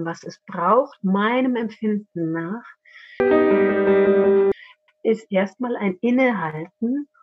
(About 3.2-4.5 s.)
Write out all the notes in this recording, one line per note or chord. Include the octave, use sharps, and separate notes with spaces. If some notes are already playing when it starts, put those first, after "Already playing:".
Already playing: B3 G4
D#4
G3
G3
G3
G3
G3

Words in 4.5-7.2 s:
ist erstmal ein Innehalten,